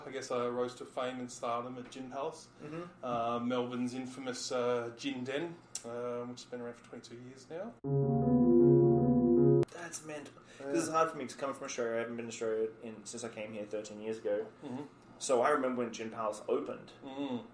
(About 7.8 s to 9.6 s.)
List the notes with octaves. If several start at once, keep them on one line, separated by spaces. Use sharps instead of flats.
C#3
D#2
B3
F3
C#3
D#2
B3
F3
C#3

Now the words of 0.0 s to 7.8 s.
I guess I rose to fame and stardom at Gin Palace, Mhm. uh, Melbourne's infamous uh, Gin Den, uh, which has been around for 22 years now.